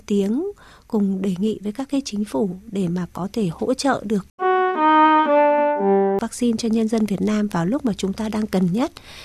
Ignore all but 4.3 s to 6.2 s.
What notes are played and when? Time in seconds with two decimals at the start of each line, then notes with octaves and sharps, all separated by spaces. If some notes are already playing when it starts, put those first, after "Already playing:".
4.41 F#4
4.79 D#4
5.29 D4
5.78 G3